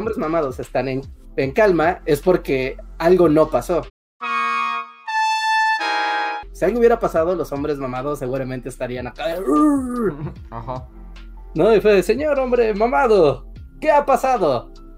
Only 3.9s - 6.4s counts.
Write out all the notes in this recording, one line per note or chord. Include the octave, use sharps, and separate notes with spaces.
A#3 C#6 D#6
A5
D#4 E4 G4 A#4 C5 G#5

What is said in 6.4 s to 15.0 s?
Si algo hubiera pasado, los hombres mamados seguramente estarían acá Ajá. No, y fue de, señor hombre mamado, ¿qué ha pasado?